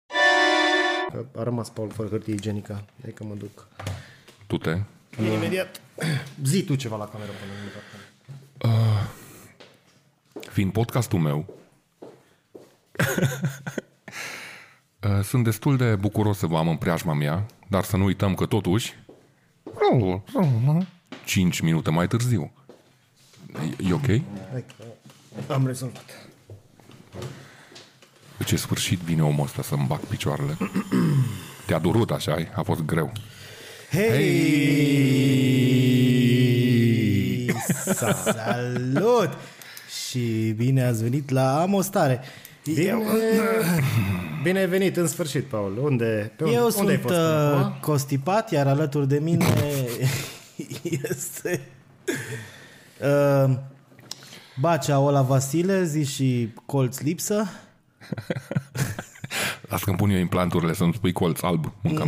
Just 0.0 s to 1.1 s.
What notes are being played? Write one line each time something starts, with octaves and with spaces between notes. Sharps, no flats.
D#4 F4 F#4 D5 B5 A6